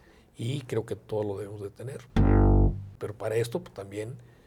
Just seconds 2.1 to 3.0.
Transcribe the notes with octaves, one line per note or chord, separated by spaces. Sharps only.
G1